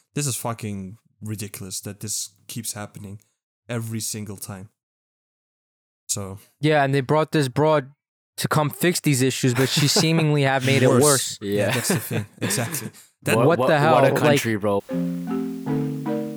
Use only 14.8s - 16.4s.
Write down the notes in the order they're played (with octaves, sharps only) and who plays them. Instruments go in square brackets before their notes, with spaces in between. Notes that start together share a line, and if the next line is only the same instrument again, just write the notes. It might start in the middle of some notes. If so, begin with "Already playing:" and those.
[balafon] F3 C4 G4 C5
A3 C4 G4
D3 A3 C4 D#4 A4
A3 D#4 A#4 D5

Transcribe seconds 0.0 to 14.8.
this is fucking ridiculous that this keeps happening every single time. So Yeah, and they brought this broad to come fix these issues, but she seemingly have made it worse. Yeah. that's the thing. Exactly. That, What the hell? What a Like- country, bro.